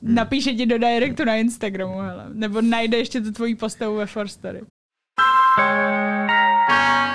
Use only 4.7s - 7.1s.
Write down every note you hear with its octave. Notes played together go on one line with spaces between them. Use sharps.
C6 E6 G6
G#3 C#5 G5
A#5 F6 B6
G1 C#4 C#6 G6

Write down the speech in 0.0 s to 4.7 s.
napíše ti do directu na Instagramu, hele, nebo najde ještě tu tvoji postavu ve Forstory.